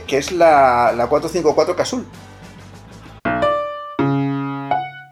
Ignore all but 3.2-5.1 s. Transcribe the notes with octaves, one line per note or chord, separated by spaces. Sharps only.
B1
D5
C#3
F#5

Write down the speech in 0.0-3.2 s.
que es la, la 454 Casul